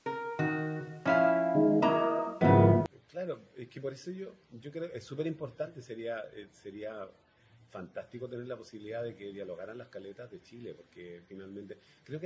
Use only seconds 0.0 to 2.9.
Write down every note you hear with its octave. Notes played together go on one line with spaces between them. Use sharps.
A#4
D#3 F#4
F3 C#4 E4 F5
D#3 G#3 D#4
F#3 A#3 E4 A#4 D#5 A#5
G#1 C#3 F3 F#3 G#3 A#3 B3 E4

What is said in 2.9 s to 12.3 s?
Claro, es que por eso yo, yo creo que es súper importante, sería, eh, sería fantástico tener la posibilidad de que dialogaran las caletas de Chile, porque finalmente, creo que